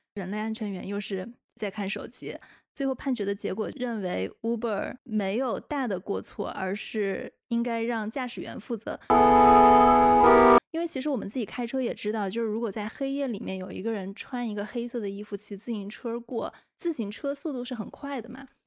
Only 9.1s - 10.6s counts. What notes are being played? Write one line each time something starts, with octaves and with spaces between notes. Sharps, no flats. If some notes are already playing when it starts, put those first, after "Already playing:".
Already playing: B3 E4 G#4 A4
B3 E4 G4 A#4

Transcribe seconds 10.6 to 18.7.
因为其实我们自己开车也知道，就是如果在黑夜里面有一个人穿一个黑色的衣服骑自行车过，自行车速度是很快的嘛，